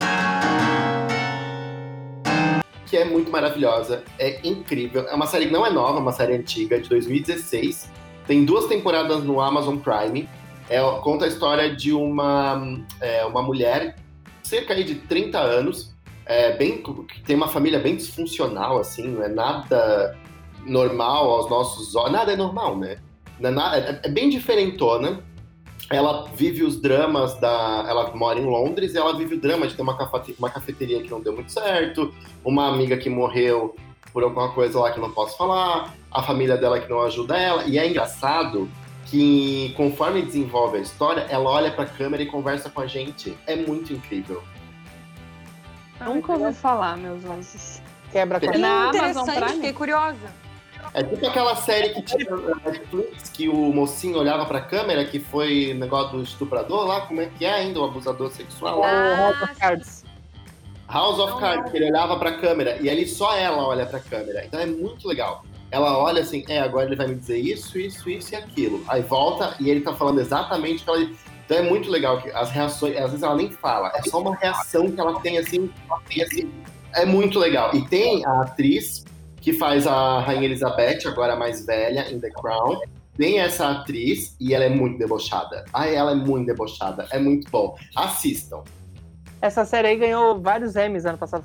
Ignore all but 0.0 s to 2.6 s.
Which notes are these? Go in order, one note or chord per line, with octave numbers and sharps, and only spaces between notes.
F#3 A3 G#4 A#4 C5 G#5
A3 C#4
C3 A3 A#3 D4 D#4 F#4
C3 A#3 C4 C#4 E5
A4 A#4 F#5
D3 E3 G3 D#4 G#4 C5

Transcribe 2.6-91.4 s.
que é muito maravilhosa, é incrível. É uma série que não é nova, é uma série antiga, de 2016. Tem duas temporadas no Amazon Prime. É, conta a história de uma, é, uma mulher, cerca aí de 30 anos, é, bem, que tem uma família bem disfuncional, assim, não é nada normal aos nossos olhos. Nada é normal, né? É, é- é bem diferentona. Ela vive os dramas da. Ela mora em Londres e ela vive o drama de ter uma, cafete- uma cafeteria que não deu muito certo, uma amiga que morreu por alguma coisa lá que eu não posso falar, a família dela que não ajuda ela. E é engraçado que, conforme desenvolve a história, ela olha pra câmera e conversa com a gente. É muito incrível. Nunca ouvi falar, meus anjos. Quebra com É a na Amazon Interessante, Prime? fiquei curiosa. É tipo aquela série que tinha na Netflix que o mocinho olhava pra câmera, que foi o negócio do estuprador lá, como é que é ainda, o abusador sexual? o Ah, House of. Cards. House of Cards, que ele olhava pra câmera e ali só ela olha pra câmera. Então é muito legal. Ela olha assim, é, agora ele vai me dizer isso, isso, isso e aquilo. Aí volta e ele tá falando exatamente o que ela. Então é muito legal que as reações, às vezes ela nem fala, é só uma reação que ela tem assim, e, assim, é muito legal. E tem a atriz que faz a Rainha Elizabeth, agora mais velha, em The Crown. Tem essa atriz e ela é muito debochada. Ai, ela é muito debochada. É muito bom. Assistam. Essa série aí ganhou vários Emmys ano passado.